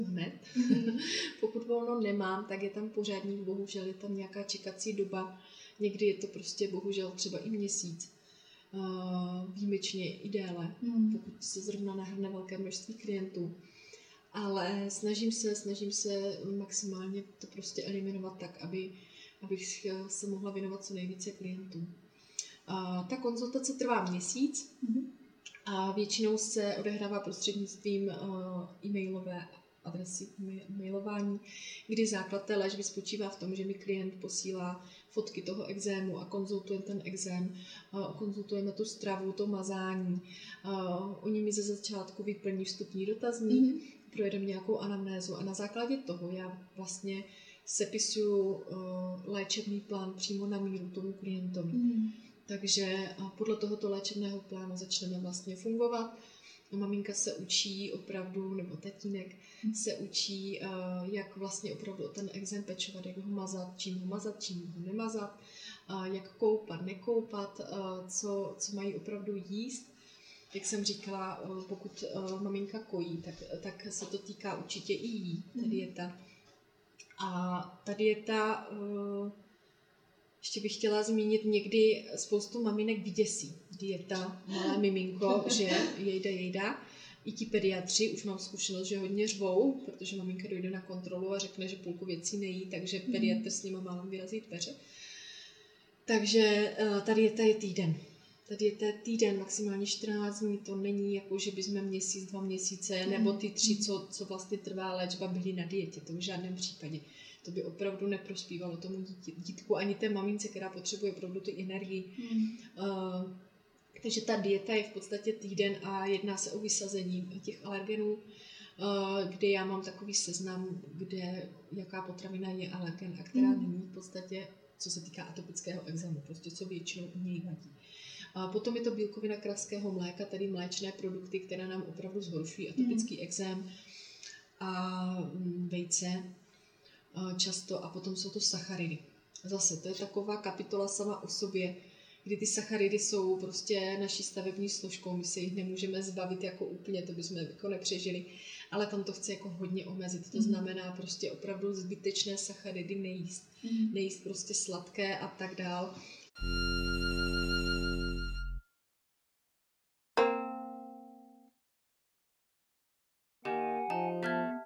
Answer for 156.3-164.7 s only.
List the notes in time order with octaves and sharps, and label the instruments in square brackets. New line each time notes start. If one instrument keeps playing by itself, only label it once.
[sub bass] F1 [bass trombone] F2 [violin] F6
[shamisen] A#3 C4
[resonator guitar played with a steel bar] D#3 [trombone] A#3 [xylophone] G4 [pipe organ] F#5 G#5
[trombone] F3 [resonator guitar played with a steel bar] D#4 [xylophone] A5
[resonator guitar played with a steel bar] A3 [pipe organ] B3 [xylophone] E5 F6 G#6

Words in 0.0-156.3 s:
hned. Mm-hmm. pokud volno nemám, tak je tam pořádník, bohužel je tam nějaká čekací doba. Někdy je to prostě bohužel třeba i měsíc. Výjimečně i déle, mm. pokud se zrovna nahrne velké množství klientů. Ale snažím se, snažím se maximálně to prostě eliminovat tak, aby, abych se mohla věnovat co nejvíce klientům. Ta konzultace trvá měsíc mm-hmm. a většinou se odehrává prostřednictvím e-mailové adresy mailování, kdy základ té léčby spočívá v tom, že mi klient posílá fotky toho exému a konzultujeme ten exém, konzultujeme tu stravu, to mazání. Oni mi ze začátku vyplní vstupní dotazník, mm-hmm. projedeme nějakou anamnézu a na základě toho já vlastně sepisuju léčebný plán přímo na míru tomu klientovi. Mm-hmm. Takže podle tohoto léčebného plánu začneme vlastně fungovat. Maminka se učí opravdu, nebo tatínek se učí, jak vlastně opravdu o ten exém pečovat, jak ho mazat, čím ho mazat, čím ho nemazat, jak koupat, nekoupat, co, co mají opravdu jíst. Jak jsem říkala, pokud maminka kojí, tak, tak se to týká určitě i jí, ta dieta. A ta dieta ještě bych chtěla zmínit, někdy spoustu maminek vyděsí dieta, malé miminko, že jejda, jejda. I ti pediatři, už mám zkušenost, že hodně řvou, protože maminka dojde na kontrolu a řekne, že půlku věcí nejí, takže mhm. pediatr s nima málem vyrazí dveře. Takže eh, ta dieta je týden. Ta dieta je týden, maximálně 14 dní, to není jako, že bychom měsíc, dva měsíce, nebo ty tři, co, co vlastně trvá léčba, byly na dietě, to v žádném případě to by opravdu neprospívalo tomu dítě, dítku ani té mamince, která potřebuje opravdu ty energii. Mm. Uh, takže ta dieta je v podstatě týden a jedná se o vysazení těch alergenů, uh, kde já mám takový seznam, kde jaká potravina je alergen a která mm. není v podstatě, co se týká atopického exému, prostě co většinou u něj vadí. A potom je to bílkovina kravského mléka, tedy mléčné produkty, které nám opravdu zhoršují atopický mm. exém a mm, vejce, často a potom jsou to sacharidy. Zase, to je taková kapitola sama o sobě, kdy ty sacharidy jsou prostě naší stavební složkou, my se jich nemůžeme zbavit jako úplně, to bychom jako nepřežili, ale tam to chce jako hodně omezit, to mm. znamená prostě opravdu zbytečné sacharidy nejíst, mm. nejíst prostě sladké a tak dál,